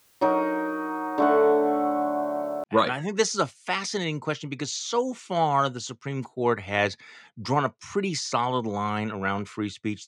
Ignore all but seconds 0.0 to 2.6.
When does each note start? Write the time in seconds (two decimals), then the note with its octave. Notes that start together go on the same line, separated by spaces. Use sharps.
0.21 F#3 D#4 A#4
1.18 D3 A3 F#5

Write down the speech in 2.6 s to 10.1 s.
Right. And I think this is a fascinating question because so far the Supreme Court has drawn a pretty solid line around free speech.